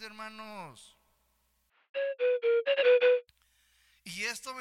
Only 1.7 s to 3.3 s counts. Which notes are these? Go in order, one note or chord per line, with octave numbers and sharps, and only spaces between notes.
C#5
B4
A#4
C#5
C#5
B4
B4